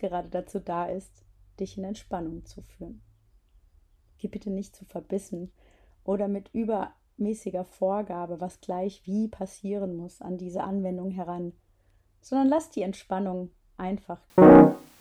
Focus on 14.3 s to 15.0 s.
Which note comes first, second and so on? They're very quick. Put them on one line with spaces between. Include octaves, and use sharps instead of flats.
F#3 D#3 B3 C#4